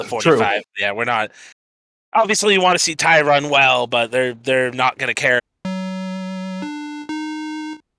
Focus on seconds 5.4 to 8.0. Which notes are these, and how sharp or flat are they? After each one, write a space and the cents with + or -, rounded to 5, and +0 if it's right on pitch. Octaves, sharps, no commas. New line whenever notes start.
F#3 +25
D4 +20
D#4 -15